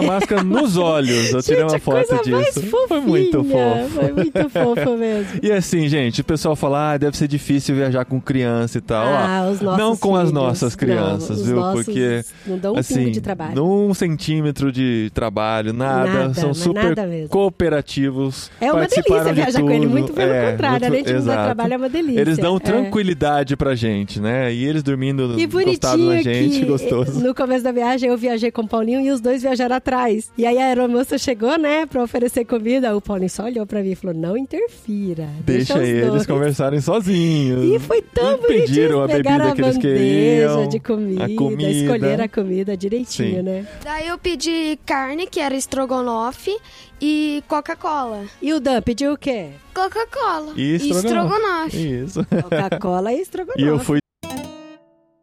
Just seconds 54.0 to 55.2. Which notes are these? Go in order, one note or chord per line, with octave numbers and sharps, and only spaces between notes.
E4
C4
D4
D#4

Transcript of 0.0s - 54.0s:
a máscara nos olhos. Eu tirei Gente, uma foto coisa mais disso. Foi muito fofo. Foi muito fofo mesmo. E assim, gente, o pessoal fala, ah, deve ser difícil viajar com criança e tal. Ah, Ó, os nossos não com as filhos. nossas crianças, Não, viu? Porque não dão um assim, de trabalho. num centímetro de trabalho, nada, Nada, são super nada cooperativos. É uma delícia de viajar com ele, tudo. muito pelo É, contrário. muito- Além de não dar exato. trabalho, é uma delícia. Eles dão É. tranquilidade pra gente, né? E eles dormindo E bonitinho na gente, que gostoso. no começo da viagem eu viajei com o Paulinho e os dois viajaram atrás. E aí a aeromoça chegou, né, pra oferecer comida. O Paulinho só olhou pra mim e falou: não interfira. Deixa, Deixa os eles dois. conversarem sozinhos. E foi tão E pediram bonitinho. a Pegaram bebida que eles bandeja queriam, de comida, a comida. escolheram a comida direitinho, Sim. né? Daí eu pedi carne, que era estrogonofe, e Coca-Cola. E o Dan pediu o quê? Coca-Cola. E estrogonofe. Isso. Coca-Cola e estrogonofe. E eu fui